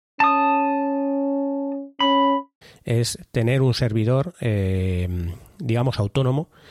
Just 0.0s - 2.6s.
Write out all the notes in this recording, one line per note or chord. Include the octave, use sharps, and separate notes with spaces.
C#4 A5 D#6
C#4 B5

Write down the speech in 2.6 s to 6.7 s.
es tener un servidor, eh, digamos, autónomo